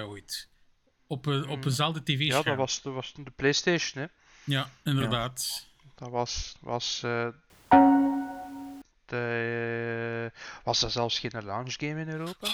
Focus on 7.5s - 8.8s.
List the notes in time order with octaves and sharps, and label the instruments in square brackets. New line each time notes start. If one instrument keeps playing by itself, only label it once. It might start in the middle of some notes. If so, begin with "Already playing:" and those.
[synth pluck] C#4 F#5 A#5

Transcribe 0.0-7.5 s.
ooit. Op, een, op eenzelfde tv-scherm. Ja, dat was, dat was de PlayStation, hè. Ja, inderdaad. Dat was, was, eh,